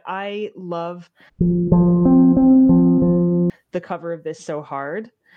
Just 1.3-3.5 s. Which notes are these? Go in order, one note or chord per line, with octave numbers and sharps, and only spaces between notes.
F3
F3
C4
C4
F3
F3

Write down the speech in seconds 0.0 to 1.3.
I love